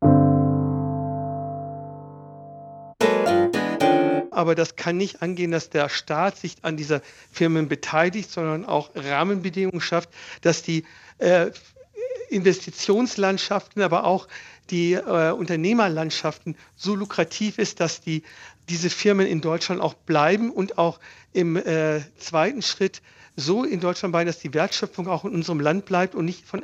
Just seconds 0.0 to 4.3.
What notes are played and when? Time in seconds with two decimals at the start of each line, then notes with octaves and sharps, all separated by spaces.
0.02 G2 D3 C4
3.01 F#3 G#3 A#3 A4 B4
3.26 G2 F3 F5
3.53 E3 G#3 B3 D4
3.80 D3 D#3 F3 C#4 D4 G5